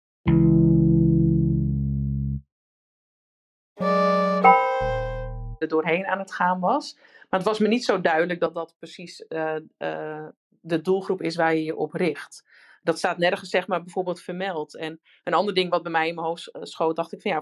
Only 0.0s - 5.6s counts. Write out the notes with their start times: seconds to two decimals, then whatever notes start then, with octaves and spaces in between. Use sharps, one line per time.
0.27 C#2 E3
3.80 F#3 G#3 D5
4.44 A#4 C5 G5 B5
4.81 D#1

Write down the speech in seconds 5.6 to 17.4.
er doorheen aan het gaan was. Maar het was me niet zo duidelijk dat dat precies uh, de doelgroep is waar je je op richt. Dat staat nergens zeg maar bijvoorbeeld vermeld. En een ander ding wat bij mij in mijn hoofd schoot, dacht ik van ja,